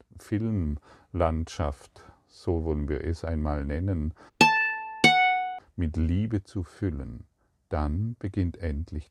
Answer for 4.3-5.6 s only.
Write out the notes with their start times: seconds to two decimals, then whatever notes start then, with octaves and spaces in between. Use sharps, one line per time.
4.41 A5
5.04 F#5